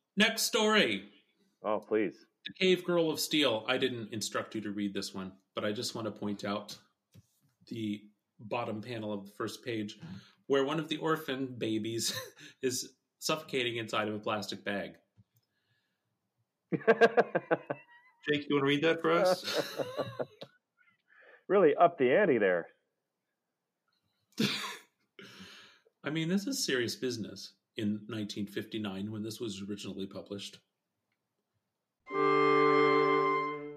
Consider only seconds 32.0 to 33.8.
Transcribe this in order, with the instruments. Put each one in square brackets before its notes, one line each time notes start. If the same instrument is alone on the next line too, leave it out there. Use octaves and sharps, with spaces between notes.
[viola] D3 [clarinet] G4 [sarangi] C6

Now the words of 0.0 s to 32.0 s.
next story. Oh, please. The Cave Girl of Steel. I didn't instruct you to read this one, but I just want to point out the bottom panel of the first page where one of the orphan babies is suffocating inside of a plastic bag. Jake, you want to read that for us? really up the ante there. I mean, this is serious business in 1959 when this was originally published.